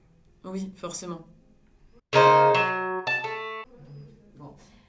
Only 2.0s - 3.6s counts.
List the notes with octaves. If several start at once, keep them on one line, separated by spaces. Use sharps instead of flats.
C#3 A#3 D#4 C5
F#3
A5
A3